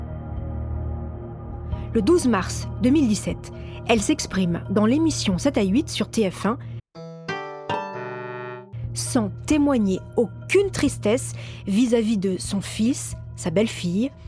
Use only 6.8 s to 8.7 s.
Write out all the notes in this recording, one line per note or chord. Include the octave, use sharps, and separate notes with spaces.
E3
D3 F#4 G4 A4
G3 A5 A#5
D2 B2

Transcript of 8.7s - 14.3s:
sans témoigner aucune tristesse vis-à-vis -vis de son fils, sa belle-fille